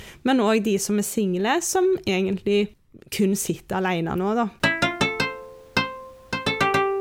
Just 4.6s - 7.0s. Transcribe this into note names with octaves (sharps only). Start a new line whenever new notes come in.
E4
F4
A4
C5
C5
C5
A4
G4
G4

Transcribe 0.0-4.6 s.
Men òg de som er single, som egentlig kun sitter alene nå, da.